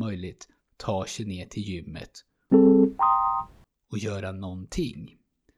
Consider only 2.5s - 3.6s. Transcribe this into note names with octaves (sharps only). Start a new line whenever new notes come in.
G3 C4 G#4 A4
G5 A#5 C6 D#6